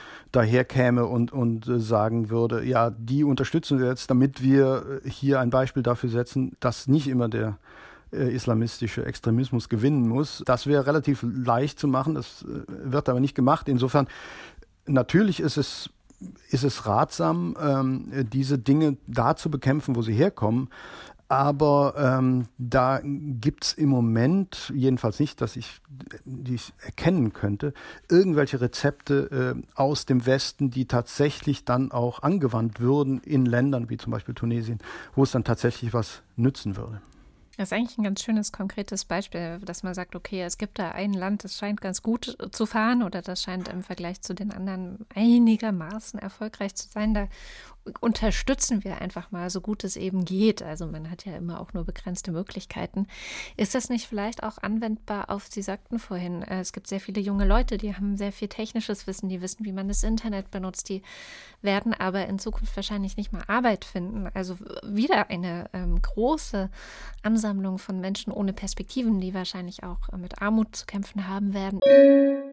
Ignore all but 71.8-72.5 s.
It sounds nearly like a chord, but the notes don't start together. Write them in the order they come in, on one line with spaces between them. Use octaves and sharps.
C#5 C4 C#4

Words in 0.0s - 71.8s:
daherkäme und, und äh, sagen würde, ja, die unterstützen wir jetzt, damit wir äh, hier ein Beispiel dafür setzen, dass nicht immer der islamistische Extremismus gewinnen muss. Das wäre relativ leicht zu machen, das äh, wird aber nicht gemacht. Insofern, natürlich ist es ist es ratsam, ähm, diese Dinge da zu bekämpfen, wo sie herkommen. Aber ähm, da gibt's im Moment, jedenfalls nicht, dass ich die ich erkennen könnte, irgendwelche Rezepte äh, aus dem Westen, die tatsächlich dann auch angewandt würden in Ländern wie zum Beispiel Tunesien, wo es dann tatsächlich was nützen würde. Das ist eigentlich ein ganz schönes, konkretes Beispiel, dass man sagt, okay, es gibt da ein Land, das scheint ganz gut zu fahren oder das scheint im Vergleich zu den anderen einigermaßen erfolgreich zu sein. Da unterstützen wir einfach mal, so gut es eben geht. Also man hat ja immer auch nur begrenzte Möglichkeiten. Ist das nicht vielleicht auch anwendbar auf, Sie sagten vorhin, äh, es gibt sehr viele junge Leute, die haben sehr viel technisches Wissen, die wissen, wie man das Internet benutzt, die werden aber in Zukunft wahrscheinlich nicht mal Arbeit finden. Also wieder eine ähm, große Ansammlung von Menschen ohne Perspektiven, die wahrscheinlich auch äh, mit Armut zu kämpfen haben werden.